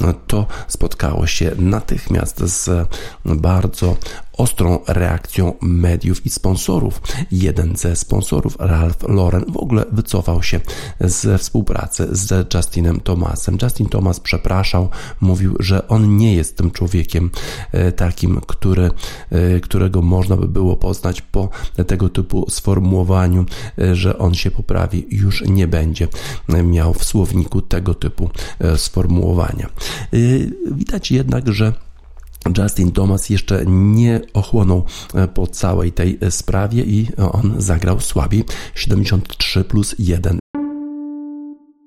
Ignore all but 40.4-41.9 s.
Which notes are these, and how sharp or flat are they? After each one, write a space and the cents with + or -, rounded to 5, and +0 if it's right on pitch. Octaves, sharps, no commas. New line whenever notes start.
D4 -5